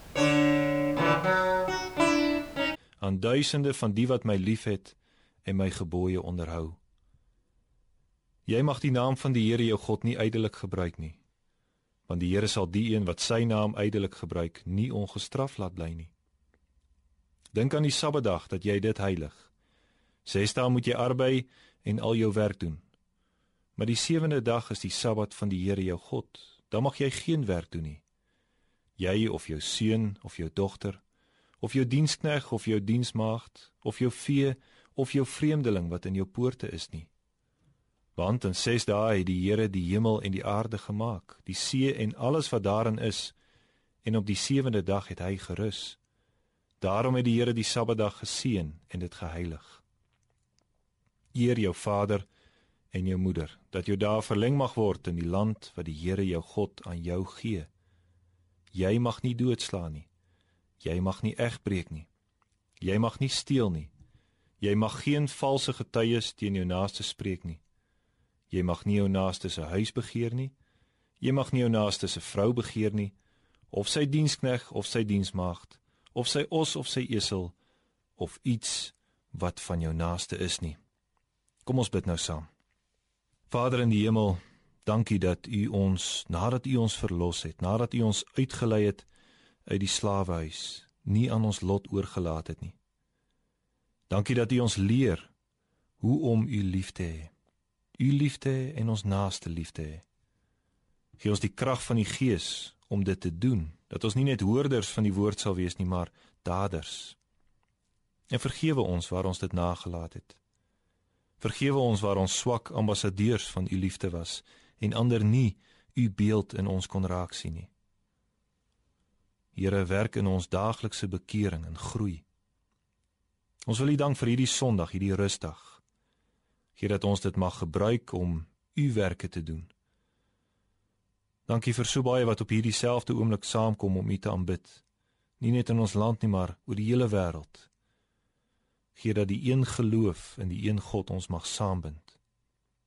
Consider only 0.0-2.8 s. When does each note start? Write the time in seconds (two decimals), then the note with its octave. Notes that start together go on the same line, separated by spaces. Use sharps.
0.15 D3 D4 C#5
0.97 A#2 D3 E3
1.24 F#3
1.68 F#4
1.97 D4 E4
2.56 C#4 D#4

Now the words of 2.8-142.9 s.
aan duisende van die wat my liefhet en my gebooie onderhou. Jy mag die naam van die Here jou God nie ydelik gebruik nie, want die Here sal die een wat sy naam ydelik gebruik nie ongestraf laat bly nie. Dink aan die Sabbatdag dat jy dit heilig. Ses dae moet jy arbei en al jou werk doen. Maar die sewende dag is die Sabbat van die Here jou God. Dan mag jy geen werk doen nie. Jy of jou seun of jou dogter of jou dienskneg of jou diensmaagd of jou vee of jou vreemdeling wat in jou poorte is nie. Want in 6 dae het die Here die hemel en die aarde gemaak, die see en alles wat daarin is, en op die sewende dag het hy gerus. Daarom het die Here die Sabbatdag geseën en dit geheilig. Eer jou vader en jou moeder, dat jou dae verleng mag word in die land wat die Here jou God aan jou gee. Jy mag nie doodslaan nie. Jy mag nie egbreek nie. Jy mag nie steel nie. Jy mag geen valse getuies teen jou naaste spreek nie. Jy mag nie jou naaste se huis begeer nie. Jy mag nie jou naaste se vrou begeer nie of sy dienskneg of sy diensmaagd of sy os of sy esel of iets wat van jou naaste is nie. Kom ons bid nou saam. Vader in die hemel, dankie dat U ons nadat U ons verlos het, nadat U ons uitgelei het uit die slawehuis nie aan ons lot oorgelaat het nie. Dankie dat U ons leer hoe om U lief te hê. U liefde en ons naaste liefde hê. Gee ons die krag van die Gees om dit te doen, dat ons nie net hoorders van die woord sal wees nie, maar daders. En vergewe ons waar ons dit nagelaat het. Vergewe ons waar ons swak ambassadeurs van U liefde was en ander nie U beeld in ons kon raak sien nie. Here werk in ons daaglikse bekering en groei. Ons wil U dank vir hierdie Sondag, hierdie rustdag. Gee dat ons dit mag gebruik om U werke te doen. Dankie vir so baie wat op hierdie selfde oomblik saamkom om U te aanbid. Nie net in ons land nie, maar oor die hele wêreld. Gee dat die een geloof in die een God ons mag saambind.